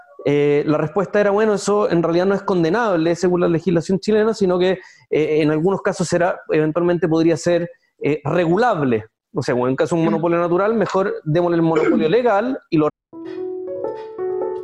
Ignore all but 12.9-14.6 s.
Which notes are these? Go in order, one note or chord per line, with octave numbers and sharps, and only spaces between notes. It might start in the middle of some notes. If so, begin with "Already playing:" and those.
E4
F#4
F#4
C#5
B4
A4
F#4
G#4
A4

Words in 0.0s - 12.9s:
la respuesta era, bueno, eso en realidad no es condenable según la legislación chilena, sino que en algunos casos será, eventualmente podría ser eh, regulable. O sea, en caso de un monopolio natural, mejor démosle el monopolio legal y lo